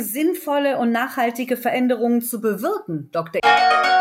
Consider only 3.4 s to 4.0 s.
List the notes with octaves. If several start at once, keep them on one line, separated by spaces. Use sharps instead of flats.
A#3 D#4 F#4 G#5
F#5
D#5
C#5 F#5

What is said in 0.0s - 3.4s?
sinnvolle und nachhaltige Veränderungen zu bewirken, Dr.